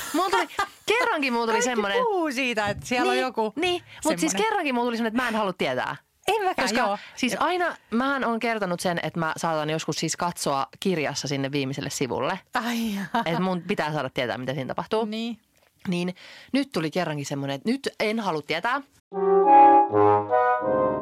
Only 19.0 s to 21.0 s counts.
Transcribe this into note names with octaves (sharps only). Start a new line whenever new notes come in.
F#3 G4
D4 E4 G4 C#5 G#5
G#2
B4 D#5 F#5
D2 G#2 C3 D#4 C5